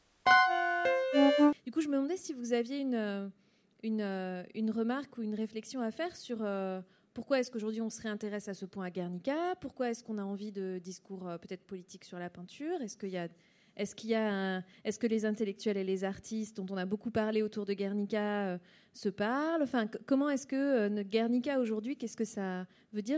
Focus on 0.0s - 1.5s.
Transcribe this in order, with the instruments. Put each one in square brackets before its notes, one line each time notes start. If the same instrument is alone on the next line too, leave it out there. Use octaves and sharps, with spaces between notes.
[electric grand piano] F#5 F#6 [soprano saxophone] C6
[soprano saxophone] F4
[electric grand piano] C5
[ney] C#4 [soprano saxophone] D5
[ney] D4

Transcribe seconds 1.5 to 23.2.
Du coup, je me demandais si vous aviez une, euh, une, euh, une remarque ou une réflexion à faire sur pourquoi est-ce qu'aujourd'hui on se réintéresse à ce point à Guernica? Pourquoi est-ce qu'on a envie de discours euh, peut-être politiques sur la peinture? Est-ce qu'il y a est-ce qu'il est-ce que les intellectuels et les artistes dont on a beaucoup parlé autour de Guernica euh, se parlent? Enfin, comment est-ce que euh, Guernica aujourd'hui, qu'est-ce que ça veut dire?